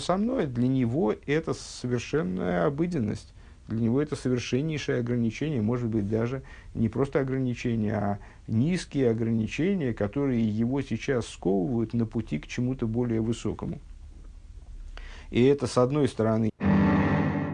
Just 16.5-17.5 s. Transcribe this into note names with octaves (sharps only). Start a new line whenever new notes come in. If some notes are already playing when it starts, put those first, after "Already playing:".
E2 G2 D3 D#3 G3 C#4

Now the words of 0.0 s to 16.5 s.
со мной, для него это совершенная обыденность. Для него это совершеннейшее ограничение, может быть, даже не просто ограничение, а низкие ограничения, которые его сейчас сковывают на пути к чему-то более высокому. И это, с одной стороны,